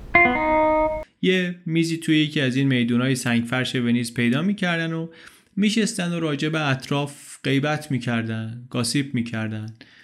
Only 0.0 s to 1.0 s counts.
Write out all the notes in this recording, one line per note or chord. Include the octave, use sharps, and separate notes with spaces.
F4
B3
D#4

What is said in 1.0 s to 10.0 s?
یه میزی توی یکی از این میدونای سنگ فرش ونیز پیدا می‌کردن و میشستن و راجع به اطراف غیبت می‌کردن گاسیپ می‌کردن.